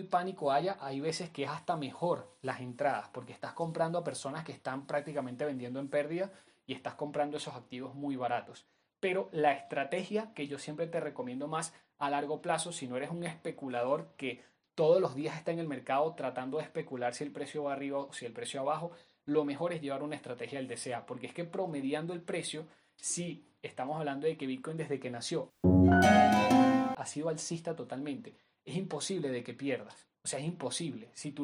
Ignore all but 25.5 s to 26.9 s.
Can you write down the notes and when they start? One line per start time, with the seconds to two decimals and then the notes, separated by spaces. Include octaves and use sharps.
25.64 F#2
25.88 F5 F#6
26.02 G#3 D#5 F#5
26.32 E4 C5
26.50 C4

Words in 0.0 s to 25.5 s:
y pánico haya, hay veces que es hasta mejor las entradas, porque estás comprando a personas que están prácticamente vendiendo en pérdida y estás comprando esos activos muy baratos pero la estrategia que yo siempre te recomiendo más a largo plazo, si no eres un especulador que todos los días está en el mercado tratando de especular si el precio va arriba o si el precio abajo, lo mejor es llevar una estrategia del DCA, porque es que promediando el precio, si estamos hablando de que Bitcoin desde que nació